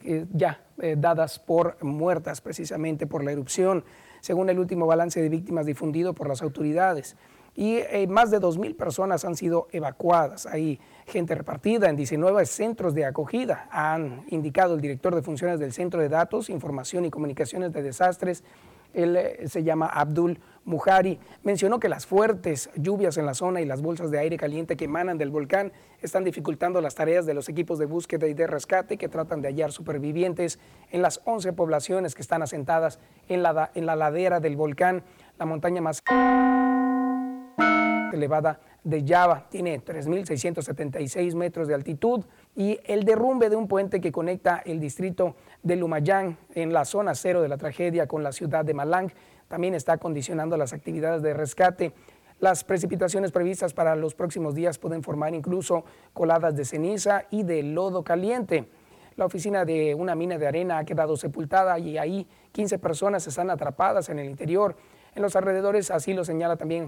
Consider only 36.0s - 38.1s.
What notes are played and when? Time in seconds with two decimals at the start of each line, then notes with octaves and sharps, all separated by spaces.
36.07 C4 B4 F#5 C6 A#6
37.58 A3 D#4 F5 E6 F#6 C#7